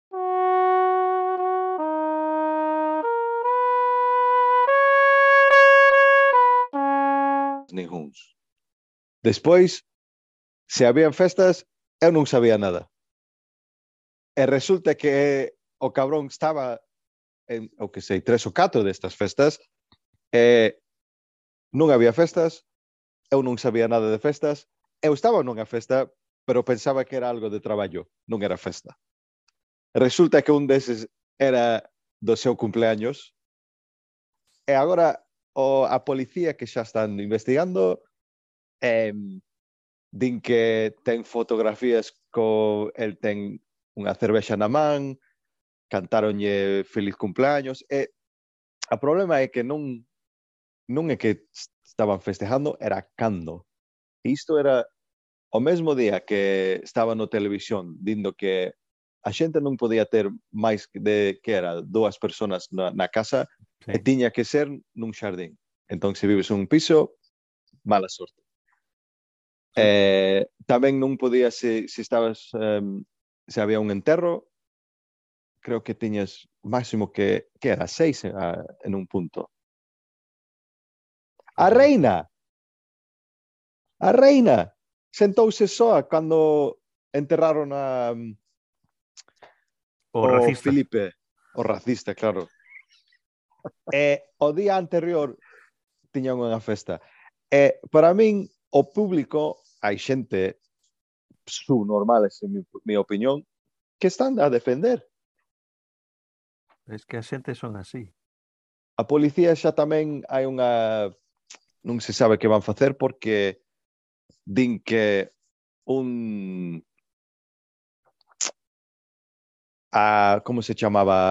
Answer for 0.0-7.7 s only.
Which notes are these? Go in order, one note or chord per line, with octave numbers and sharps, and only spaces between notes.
F#4
F#4
D#4
A#4
B4
C#5
C#5
C#5
B4
C#4